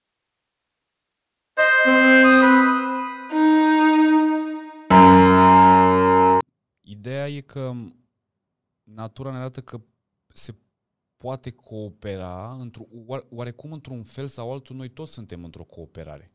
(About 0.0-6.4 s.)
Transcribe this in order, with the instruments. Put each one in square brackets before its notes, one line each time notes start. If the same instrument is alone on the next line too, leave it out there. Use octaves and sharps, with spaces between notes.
[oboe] C5 [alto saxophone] D#5
[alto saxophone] C4
[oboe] D#6
B4
[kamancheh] D#4
[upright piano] F#2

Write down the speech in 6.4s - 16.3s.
Ideea e că natura ne arată că se poate coopera într oarecum într-un fel sau altul, noi toți suntem într-o cooperare,